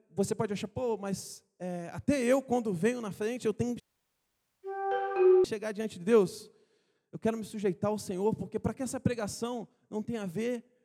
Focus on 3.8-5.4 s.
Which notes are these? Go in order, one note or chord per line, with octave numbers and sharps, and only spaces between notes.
G4
B4
F#4